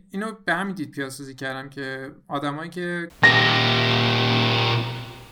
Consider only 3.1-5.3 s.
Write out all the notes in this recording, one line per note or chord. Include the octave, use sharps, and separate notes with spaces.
A#2 G4 A#6